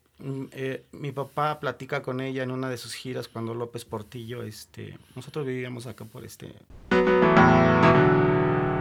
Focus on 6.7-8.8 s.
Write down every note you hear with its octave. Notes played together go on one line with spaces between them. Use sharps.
F#3 B3
F#3 B3
E3 A3
E2 A2
B2 E3
D3 F#3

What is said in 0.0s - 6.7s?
mm, eh, mi papá platica con ella en una de sus giras cuando López Portillo, este, nosotros vivíamos acá por este,